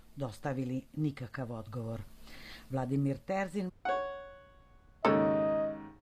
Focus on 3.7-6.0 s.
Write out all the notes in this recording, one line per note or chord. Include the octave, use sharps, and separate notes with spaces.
C#5 F#5
D#2 G#2 C#3 A4 C#5 D#5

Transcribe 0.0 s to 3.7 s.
dostavili nikakav odgovor. Vladimir Terzin,